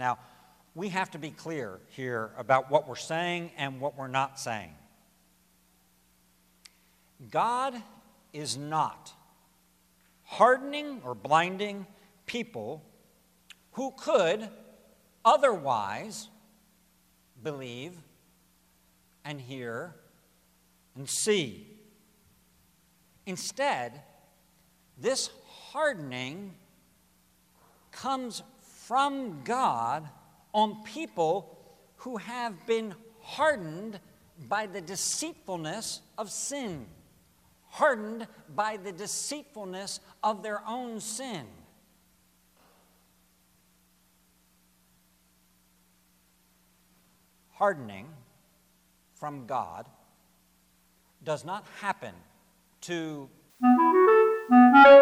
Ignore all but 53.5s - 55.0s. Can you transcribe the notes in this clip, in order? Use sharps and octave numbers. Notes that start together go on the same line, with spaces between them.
B3
E4
F#4
A4
B3
C#4
C#5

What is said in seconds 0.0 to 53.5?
Now, we have to be clear here about what we're saying and what we're not saying. God is not hardening or blinding people who could otherwise believe and hear and see. Instead, this hardening comes from God on people who have been hardened by the deceitfulness of sin hardened by the deceitfulness of their own sin. Hardening from God does not happen to